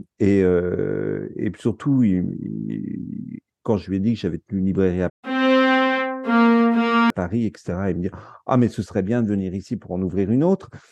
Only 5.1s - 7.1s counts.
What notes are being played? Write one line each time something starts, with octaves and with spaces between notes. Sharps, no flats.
C4
A#3
A#3